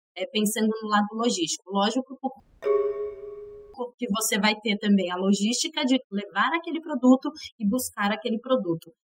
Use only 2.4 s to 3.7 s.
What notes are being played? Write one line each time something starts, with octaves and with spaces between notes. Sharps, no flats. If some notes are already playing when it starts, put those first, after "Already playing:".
G4 G#4 C#5 E5